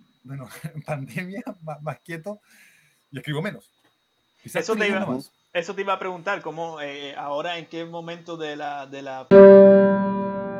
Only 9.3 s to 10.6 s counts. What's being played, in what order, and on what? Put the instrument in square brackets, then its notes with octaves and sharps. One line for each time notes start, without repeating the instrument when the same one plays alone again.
[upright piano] G3